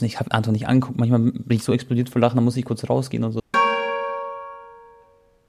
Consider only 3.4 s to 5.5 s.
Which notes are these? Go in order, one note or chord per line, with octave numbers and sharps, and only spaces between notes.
A#4 C#5 G5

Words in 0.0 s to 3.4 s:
Ich habe Anton nicht angeguckt. Manchmal bin ich so explodiert vor Lachen, dann muss ich kurz rausgehen und so.